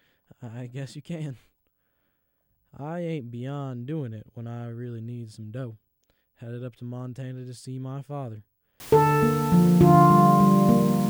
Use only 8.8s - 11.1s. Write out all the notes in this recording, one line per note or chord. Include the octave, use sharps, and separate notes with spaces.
D3 A4
A#3
F3
D3 F4
G3
G3
A#3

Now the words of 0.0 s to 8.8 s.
I guess you can. I ain't beyond doing it when I really need some dough. Headed up to Montana to see my father.